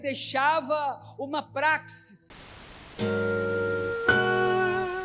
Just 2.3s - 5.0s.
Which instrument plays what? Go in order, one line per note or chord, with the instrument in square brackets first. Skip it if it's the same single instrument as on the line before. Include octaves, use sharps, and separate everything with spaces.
[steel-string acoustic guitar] G#2 D3 F#3 [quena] A#4
[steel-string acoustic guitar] B2 G#3 [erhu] F#4 [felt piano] F#6